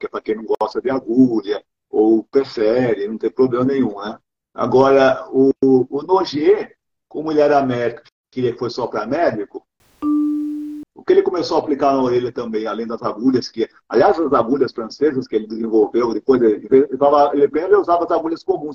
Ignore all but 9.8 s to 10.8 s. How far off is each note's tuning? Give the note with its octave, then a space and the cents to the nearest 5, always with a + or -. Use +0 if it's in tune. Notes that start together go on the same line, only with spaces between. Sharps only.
D4 +25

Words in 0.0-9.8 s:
Que é para quem não gosta de agulha ou prefere, não tem problema nenhum, né? Agora, o, o Nogier, como ele era médico, que fosse só para médico,